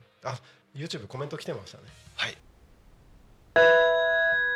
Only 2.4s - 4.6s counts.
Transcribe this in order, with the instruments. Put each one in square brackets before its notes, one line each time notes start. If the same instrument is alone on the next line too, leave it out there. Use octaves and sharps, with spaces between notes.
[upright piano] B4 [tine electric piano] E5 [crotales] G#6